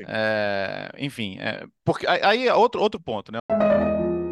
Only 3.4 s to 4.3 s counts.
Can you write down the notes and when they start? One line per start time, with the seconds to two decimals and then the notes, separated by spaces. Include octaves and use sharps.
3.50 G#3 E5
3.60 D#5
3.70 E2 D5
3.81 D#5
3.98 F3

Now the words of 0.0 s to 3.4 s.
É, enfim, é, porque aí é outro, outro ponto, né?